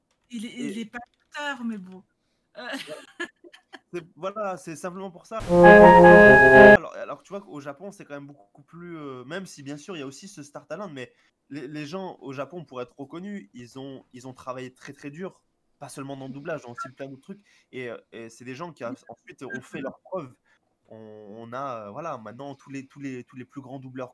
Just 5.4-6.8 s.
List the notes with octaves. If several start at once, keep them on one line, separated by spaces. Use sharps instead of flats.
F3
G#3 G#5
F3 A#5
F3
G#5
G#3
C3
C3
G#3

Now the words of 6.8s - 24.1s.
Alors, alors tu vois qu'au Japon, c'est quand même beaucoup plus. euh, même si, bien sûr, il y a aussi ce Star Talent, mais les, les gens au Japon, pour être reconnus, ils ont, ils ont travaillé très très dur. Pas seulement dans le doublage, dans aussi plein d'autres trucs. Et, euh, et c'est des gens qui ensuite ont fait leurs preuves. On, on a, euh, voilà, maintenant tous les, tous les, tous les plus grands doubleurs